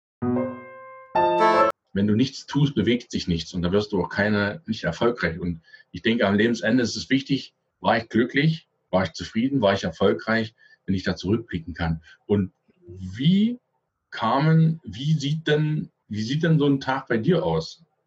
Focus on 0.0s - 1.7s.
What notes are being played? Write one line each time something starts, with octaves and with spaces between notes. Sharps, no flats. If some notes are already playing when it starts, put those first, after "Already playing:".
B2
C5
F3 D#5 A5
A3 E4 A4
C5 C#5 E6